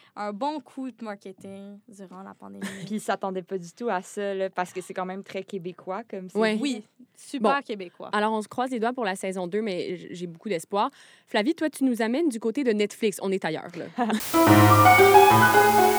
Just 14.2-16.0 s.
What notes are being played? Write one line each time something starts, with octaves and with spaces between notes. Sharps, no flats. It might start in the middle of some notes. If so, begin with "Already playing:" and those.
E4
G#2
D6
F#5
G4
G#5
A2
F#6
G#4
F#4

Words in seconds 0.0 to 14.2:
un bon coup de marketing durant la pandémie. Puis ils s'attendaient pas du tout à ça, là, parce que c'est quand même très québécois comme. Ouais. Oui, super Bon. québécois. Alors, on se croise les doigts pour la saison 2, mais j'ai beaucoup d'espoir. Flavie, toi, tu nous amènes du côté de Netflix. On est ailleurs, là.